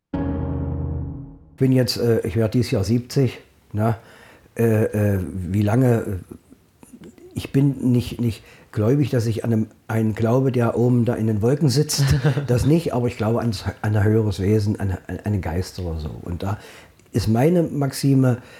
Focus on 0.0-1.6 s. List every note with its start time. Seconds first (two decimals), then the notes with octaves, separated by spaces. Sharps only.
0.14 E1 C2 D#3 C#4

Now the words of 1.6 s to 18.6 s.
bin jetzt, äh, ich werde dieses Jahr 70. Ne? Äh, äh, wie lange? Ich bin nicht, nicht gläubig, dass ich an einem, einen glaube, der oben da in den Wolken sitzt. Das nicht, aber ich glaube an, an ein höheres Wesen, an, an einen Geist oder so. Und da ist meine Maxime,